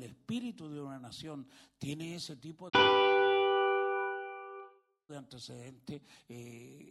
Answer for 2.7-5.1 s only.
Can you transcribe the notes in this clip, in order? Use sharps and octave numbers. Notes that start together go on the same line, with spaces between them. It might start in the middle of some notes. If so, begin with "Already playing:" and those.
G4 B4